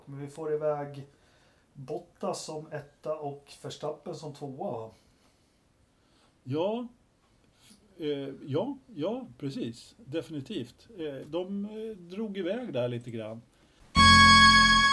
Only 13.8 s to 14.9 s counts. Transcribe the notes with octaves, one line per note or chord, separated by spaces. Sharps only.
F1 C#6 G#6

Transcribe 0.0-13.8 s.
Men vi får iväg Bottas som etta och Verstappen som tvåa. va? Ja, ja, ja precis. Definitivt. Eh, de eh, drog iväg där lite grann.